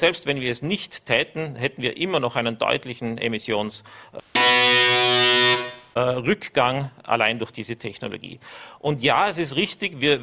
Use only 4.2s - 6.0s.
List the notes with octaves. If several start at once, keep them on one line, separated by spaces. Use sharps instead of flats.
F#4 B4